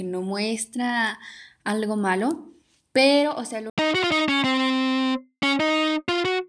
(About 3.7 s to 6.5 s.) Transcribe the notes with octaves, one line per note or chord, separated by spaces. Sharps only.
D#4
F#4
F4
D#4
C#4
C4
C#4
D#4
F4
F#4